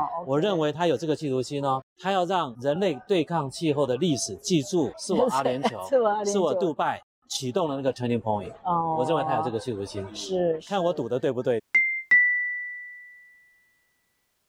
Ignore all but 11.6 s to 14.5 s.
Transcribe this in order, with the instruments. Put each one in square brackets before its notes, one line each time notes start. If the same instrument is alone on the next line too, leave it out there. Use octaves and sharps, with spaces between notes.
[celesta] C7
B6